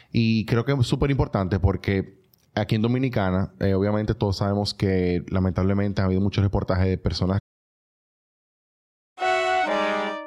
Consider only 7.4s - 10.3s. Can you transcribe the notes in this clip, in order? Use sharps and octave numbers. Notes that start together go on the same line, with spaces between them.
F#4 E5 F#5
G3 G#3 D#4 D5